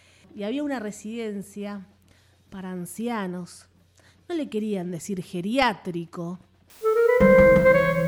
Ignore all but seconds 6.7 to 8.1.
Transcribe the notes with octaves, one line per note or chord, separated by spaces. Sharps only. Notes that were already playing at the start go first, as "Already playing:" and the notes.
A4
A#4
B4
G3 C5
E3
E3
C5
C#5